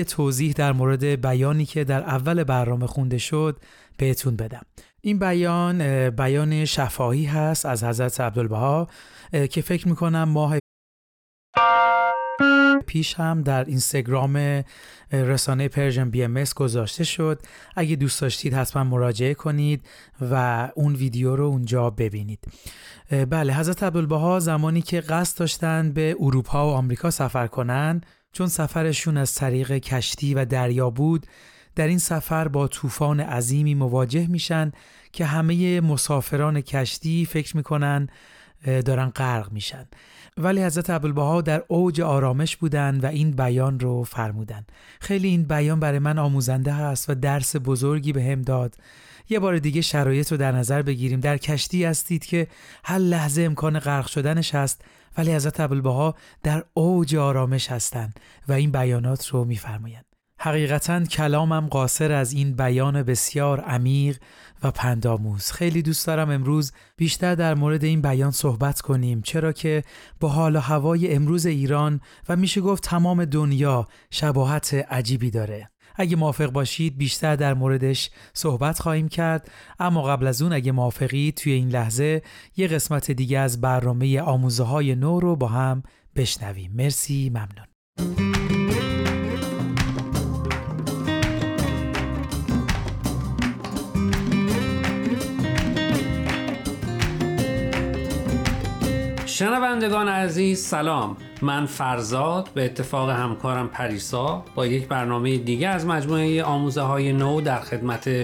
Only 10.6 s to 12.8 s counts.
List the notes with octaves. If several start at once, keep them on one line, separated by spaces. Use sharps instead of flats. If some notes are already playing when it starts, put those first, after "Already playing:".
C5 F5 A#5 D6
C#4 F6